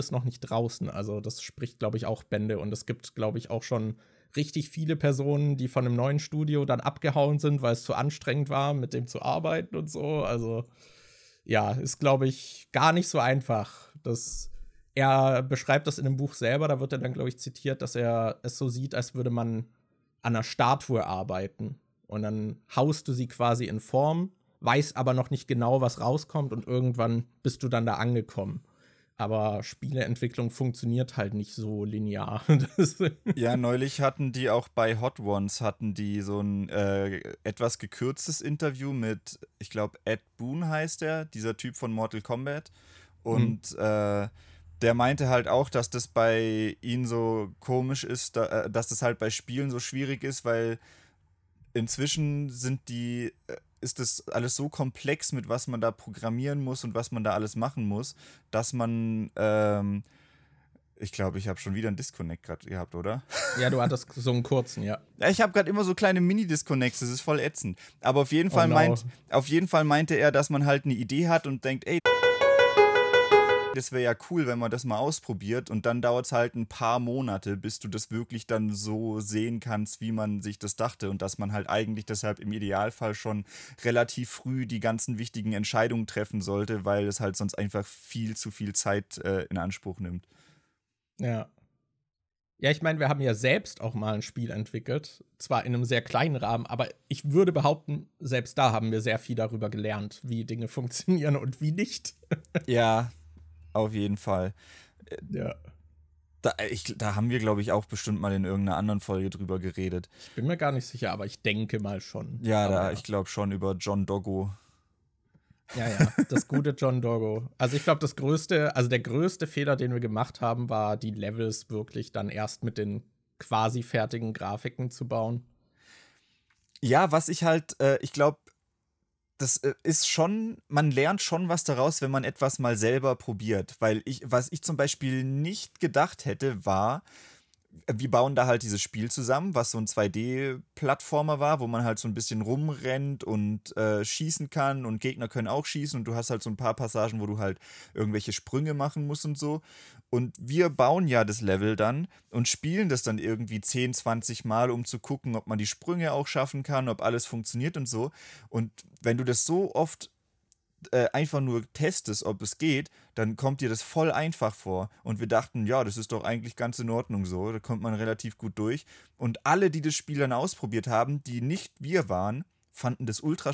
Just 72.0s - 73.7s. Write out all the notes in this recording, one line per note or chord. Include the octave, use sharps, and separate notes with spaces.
B4
B4
C#5
B4
G#4
B4
B4
G#4
B4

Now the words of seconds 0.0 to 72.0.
ist noch nicht draußen. Also das spricht, glaube ich, auch Bände und es gibt, glaube ich, auch schon richtig viele Personen, die von einem neuen Studio dann abgehauen sind, weil es zu anstrengend war, mit dem zu arbeiten und so. Also ja, ist, glaube ich, gar nicht so einfach. Das, er beschreibt das in dem Buch selber, da wird er dann, glaube ich, zitiert, dass er es so sieht, als würde man an einer Statue arbeiten. Und dann haust du sie quasi in Form, weiß aber noch nicht genau, was rauskommt und irgendwann bist du dann da angekommen aber Spieleentwicklung funktioniert halt nicht so linear. ja, neulich hatten die auch bei Hot Ones hatten die so ein äh, etwas gekürztes Interview mit, ich glaube, Ed Boon heißt er, dieser Typ von Mortal Kombat. Und hm. äh, der meinte halt auch, dass das bei ihnen so komisch ist, da, äh, dass das halt bei Spielen so schwierig ist, weil inzwischen sind die äh, ist das alles so komplex, mit was man da programmieren muss und was man da alles machen muss, dass man ähm, ich glaube, ich habe schon wieder einen Disconnect gerade gehabt, oder? Ja, du hattest so einen kurzen, ja. Ich habe gerade immer so kleine Mini-Disconnects, das ist voll ätzend. Aber auf jeden, Fall oh no. meint, auf jeden Fall meinte er, dass man halt eine Idee hat und denkt, ey,